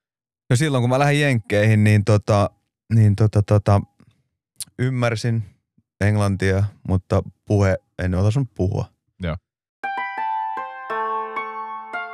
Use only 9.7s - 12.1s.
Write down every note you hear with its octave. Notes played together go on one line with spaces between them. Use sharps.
G5
B5
A5
C5
A3
C#6
F5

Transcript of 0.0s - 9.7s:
No silloin kun mä lähdin Jenkkeihin, niin, tota, niin tota, tota, ymmärsin englantia, mutta puhe, en osannut puhua. Joo.